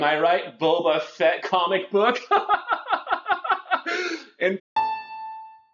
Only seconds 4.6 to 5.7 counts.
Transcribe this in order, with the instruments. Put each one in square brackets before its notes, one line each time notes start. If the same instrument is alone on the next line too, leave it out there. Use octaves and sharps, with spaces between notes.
[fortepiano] A5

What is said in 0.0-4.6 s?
I right? Boba Fett comic book. and